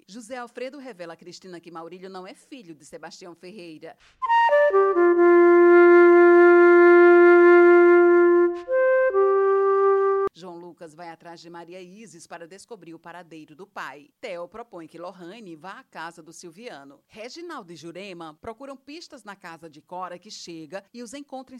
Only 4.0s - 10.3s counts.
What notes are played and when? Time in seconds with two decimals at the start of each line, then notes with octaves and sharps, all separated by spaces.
4.22 C6
4.28 A#5
4.50 D5
4.72 G4
4.94 F4
5.16 F4
8.68 C5
9.12 G4